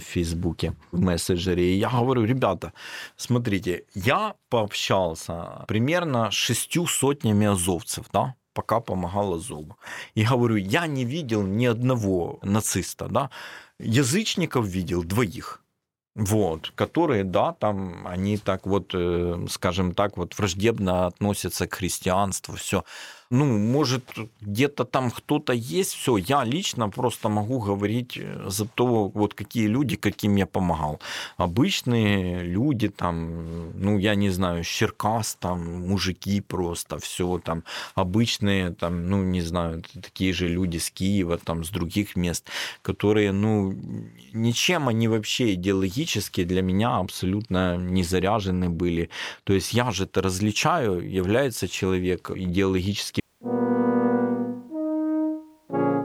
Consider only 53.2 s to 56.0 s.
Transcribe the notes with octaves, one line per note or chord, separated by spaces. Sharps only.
A#2 G3 A#3 B3
D#4
A#2 D3 F3 C#4 G#4